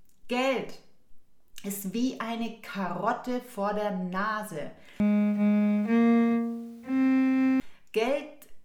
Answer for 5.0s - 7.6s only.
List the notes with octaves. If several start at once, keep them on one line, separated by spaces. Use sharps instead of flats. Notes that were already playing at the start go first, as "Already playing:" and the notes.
Already playing: G#3
G#3
A#3
C4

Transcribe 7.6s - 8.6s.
Geld